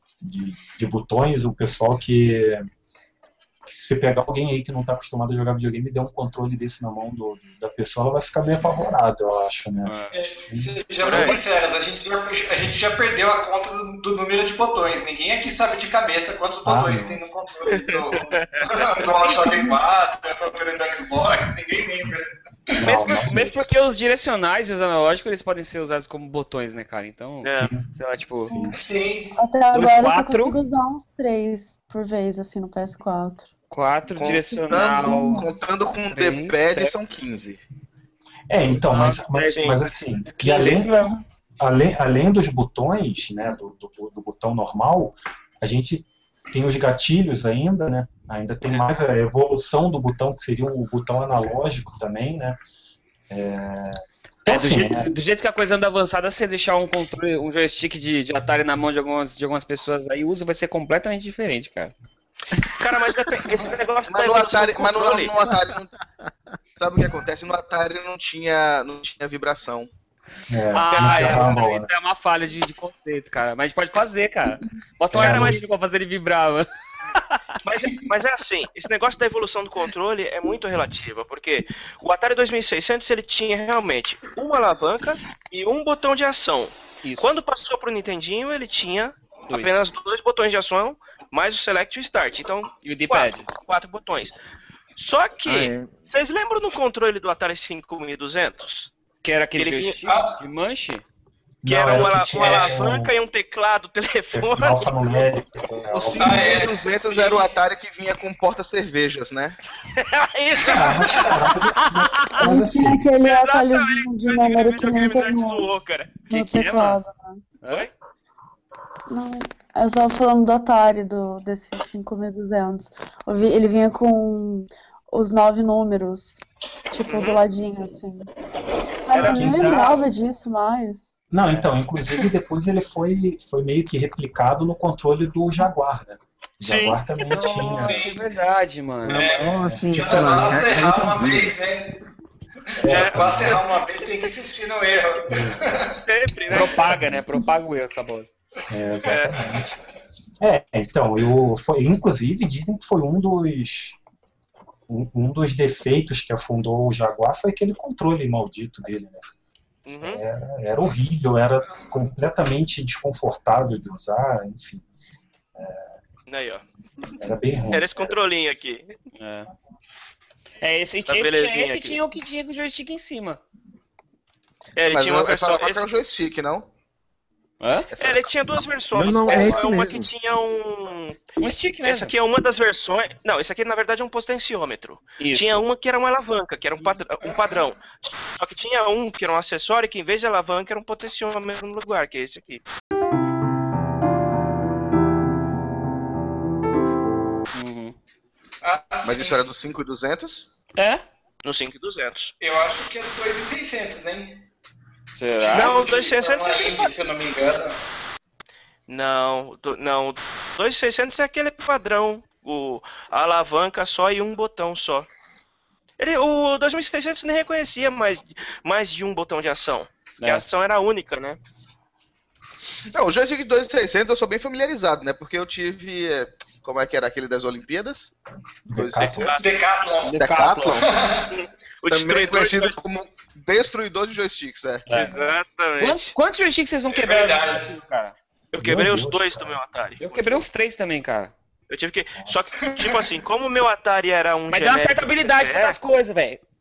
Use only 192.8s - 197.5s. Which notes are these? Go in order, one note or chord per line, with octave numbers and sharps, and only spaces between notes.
G4
F4
C3 E4
C3
E2
E3 D4 F4
E2
E3
E2 E4 G4
C3
E2
C3
E2
E3
A4
C4 E4 G4
A2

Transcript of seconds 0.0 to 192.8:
de, de botões, o pessoal que se pegar alguém aí que não está acostumado a jogar videogame e der um controle desse na mão do, da pessoa, ela vai ficar meio apavorada, eu acho, né? É. Sejamos sinceros, a gente, já, a gente já perdeu a conta do, do número de botões. Ninguém aqui sabe de cabeça quantos Ah, botões não. tem no controle do, do DualShock 4, no controle do Xbox, ninguém lembra. Não, Mesmo, não mesmo porque os direcionais e os analógicos eles podem ser usados como botões, né, cara? Então, É. sei lá, tipo. Sim. Sim, Até Dois, agora quatro. eu só consigo usar uns três por vez, assim, no PS4. Quatro Contando, direcional. contando com o D-pad são 15. É, então, mas, mas, sim. mas assim, e 15 além, mesmo. além, além dos botões, né, do, do, do botão normal, a gente tem os gatilhos ainda, né? Ainda tem mais a evolução do botão, que seria o botão analógico também, né? É, então, É, do, assim, jeito, é, do jeito que a coisa anda avançada, se você deixar um controle, um joystick de, de Atari na mão de algumas, de algumas pessoas aí, o uso vai ser completamente diferente, cara. Cara, mas esse negócio da Mas no evolução Atari, mas no, no Atari não, sabe o que acontece? No Atari não tinha, não tinha vibração. é, Ah, é, tinha rumble, isso né? é uma falha de, de conceito, cara. Mas pode fazer, cara. Bota um É, armadilho pra fazer ele vibrar, mano. Mas, é- mas é assim, esse negócio da evolução do controle é muito relativa, porque o Atari 2600 ele tinha realmente uma alavanca e um botão de ação. Isso. Quando passou pro Nintendinho, ele tinha Dois. apenas dois botões de ação, mais o Select e o Start. Então, E o quatro, quatro botões. Só que, Ah, é. vocês lembram do controle do Atari 5200? Que era aquele Ele joystick vinha- de manche? Que Não, era era uma, que uma é, alavanca um- e um teclado, telefone. Alfanumérico. O alfa- Ah, é. 5200 era o Atari que vinha com porta-cervejas, né? Isso, Ah, mas, mas Não assim, tinha aquele atalhozinho de número que nem tem que no, zoou, cara. Que no que é, teclado. né? Oi? Não, eu estava falando do Atari, do, desse 5200. Eu vi- Ele vinha com os nove números, tipo, do ladinho, assim. Sabe, eu nem lembrava disso mais. Não, então, inclusive depois ele foi, foi meio que replicado no controle do Jaguar, né? O Sim. Jaguar também tinha. Nossa, é verdade, mano. Nossa, sim, Já sei lá, basta é- errar uma é-? Já- Basta errar uma vez, tem que insistir no erro. Sempre, né? Propaga, né? Propaga o erro dessa bosta. É, exatamente. É, então, eu, foi, inclusive dizem que foi um dos um, um dos defeitos que afundou o Jaguar foi aquele controle maldito dele, né? Uhum. Era, era horrível, era completamente desconfortável de usar, enfim, Aí, ó. era bem ruim. Era esse controlinho aqui. É. É, esse, Tá esse, esse aqui. tinha o que tinha com o joystick em cima. É, ele Mas tinha uma essa versão. alavanca esse- é o joystick, não? Hã? Essa- É, ele tinha duas versões. Não, não, é Essa esse uma mesmo. que tinha um. Um stick mesmo. Essa aqui é uma das versões. Não, esse aqui na verdade é um potenciômetro. Isso. Tinha uma que era uma alavanca, que era um, padr- um padrão. Só que tinha um que era um acessório que em vez de alavanca era um potenciômetro no lugar, que é esse aqui.